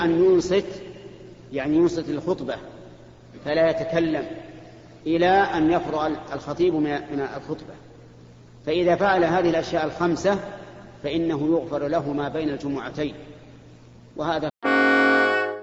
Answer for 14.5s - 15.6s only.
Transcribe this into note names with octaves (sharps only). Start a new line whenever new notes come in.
G#2 A#3 C#4 F#4